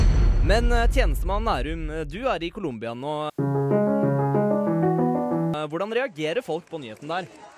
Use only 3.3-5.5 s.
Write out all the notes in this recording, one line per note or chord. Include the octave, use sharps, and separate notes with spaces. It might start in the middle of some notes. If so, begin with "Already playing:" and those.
C#3
G#4
G#3
C#4
C#3
G#4
G#3
D4
E3
F#4
B3
D4
E3